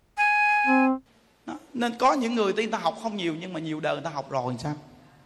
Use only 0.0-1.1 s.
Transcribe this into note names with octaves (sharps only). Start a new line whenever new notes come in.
G#5
C4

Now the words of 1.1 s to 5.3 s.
Đó. nên có những người tuy ta học không nhiều nhưng mà nhiều đời người ta học rồi sao?